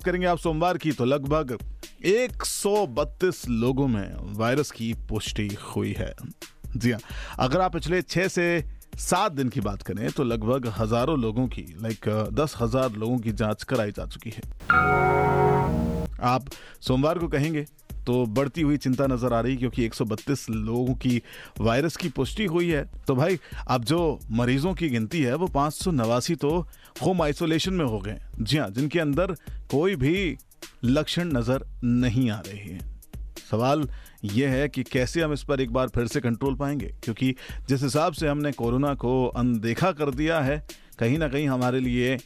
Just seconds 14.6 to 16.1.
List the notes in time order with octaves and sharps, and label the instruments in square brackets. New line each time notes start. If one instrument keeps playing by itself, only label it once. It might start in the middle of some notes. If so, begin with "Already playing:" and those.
[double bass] E2 [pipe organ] C#3 F#3 [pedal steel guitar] F#5 D#6 F6
[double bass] A#1 D#2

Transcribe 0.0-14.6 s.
करेंगे आप सोमवार की तो लगभग 132 लोगों में वायरस की पुष्टि हुई है। जी हाँ अगर आप पिछले छह से सात दिन की बात करें तो लगभग हज़ारों लोगों की लाइक दस हज़ार लोगों की जाँच कराई जा चुकी है।